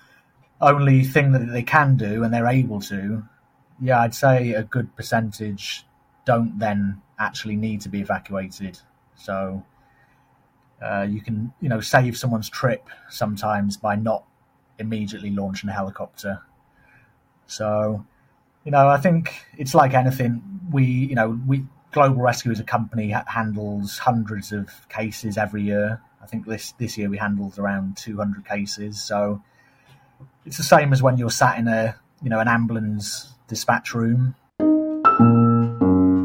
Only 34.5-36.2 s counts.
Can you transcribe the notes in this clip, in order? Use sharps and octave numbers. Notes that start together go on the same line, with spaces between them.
D#4
E6
A#2
F#2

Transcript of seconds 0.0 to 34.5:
only thing that they can do and they're able to, yeah, I'd say a good percentage don't then actually need to be evacuated. So uh, you can, you know, save someone's trip sometimes by not immediately launching a helicopter. So, you know, I think it's like anything. We, you know, we Global Rescue as a company handles hundreds of cases every year. I think this this year we handled around 200 cases. So it's the same as when you're sat in a you know an ambulance dispatch room.